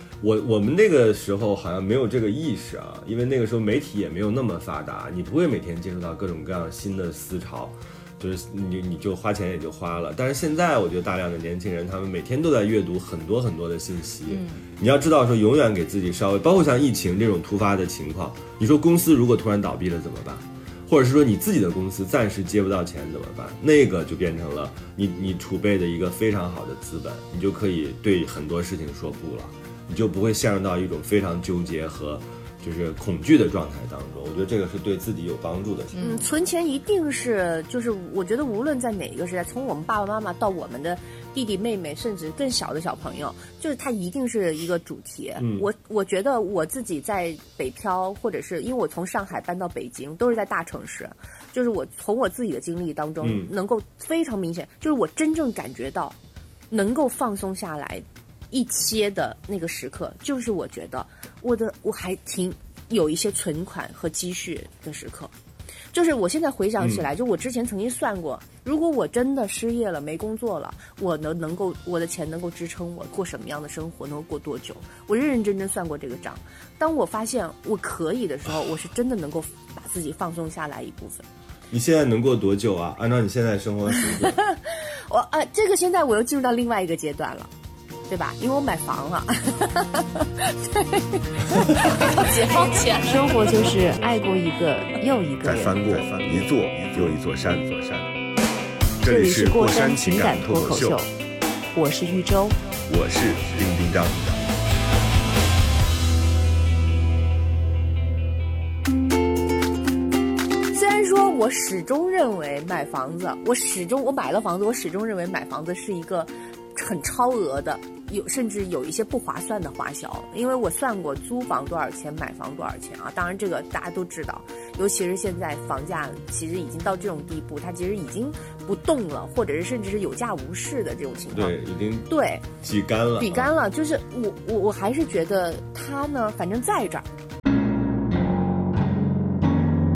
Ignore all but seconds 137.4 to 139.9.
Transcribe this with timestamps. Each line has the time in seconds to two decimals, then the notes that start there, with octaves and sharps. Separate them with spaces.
137.45 B1 A#2 G#3 C#4
138.11 F#1 F#2 F3
138.76 F#2 C#3 G#3
139.42 F2 D#3 A#3 C#4